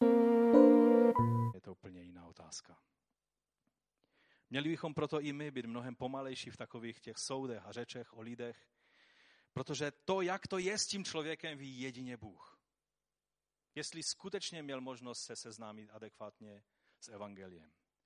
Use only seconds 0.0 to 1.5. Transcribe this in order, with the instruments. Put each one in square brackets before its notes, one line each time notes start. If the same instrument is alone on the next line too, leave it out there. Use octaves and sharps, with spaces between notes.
[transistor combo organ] A#3 [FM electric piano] C4
[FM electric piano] D4 B4 C5
A#2 B5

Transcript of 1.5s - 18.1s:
je to úplně jiná otázka. Měli bychom proto i my být mnohem pomalejší v takových těch soudech a řečech o lidech, protože to, jak to je s tím člověkem, ví jedině Bůh. Jestli skutečně měl možnost se seznámit adekvátně s evangeliem.